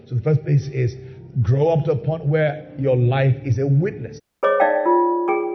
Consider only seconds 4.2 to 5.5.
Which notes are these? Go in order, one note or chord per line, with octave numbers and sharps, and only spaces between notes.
G#4 C5 C#5 D#5 D6
D#4 D5 D#5 F5 G5
F4
G#4 G5 C#6